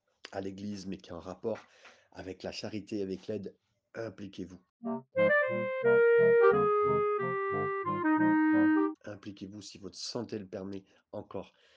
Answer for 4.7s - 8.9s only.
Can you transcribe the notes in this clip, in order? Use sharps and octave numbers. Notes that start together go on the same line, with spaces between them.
C3 G3 A#3
G#2 F3 G#3 C5
D5
C5
A#2 G3 A#3
C3 G3 A#3 A#4
C3 F3 G#3
G4
F2 D3 G3 A#3 G#4
F2 C3 D#3 G#3
C3 F3 A#3 G4
G2 D3 G#3
G#2 D#3 G3 F4
D#4
A#2 F3 G#3 D#4
G#2 G3 A#3
G4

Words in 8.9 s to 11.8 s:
Impliquez-vous si votre santé le permet encore,